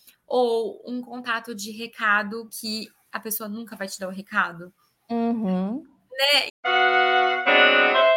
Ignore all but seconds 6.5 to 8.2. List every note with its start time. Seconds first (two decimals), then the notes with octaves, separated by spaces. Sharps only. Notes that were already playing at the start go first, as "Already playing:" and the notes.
6.65 B3 F#4 F5 F#5
7.47 F#3 G#3 B3 C4 D4
7.95 C5 E5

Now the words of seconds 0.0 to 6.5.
ou um contato de recado que a pessoa nunca vai te dar o recado. Uhum. Né?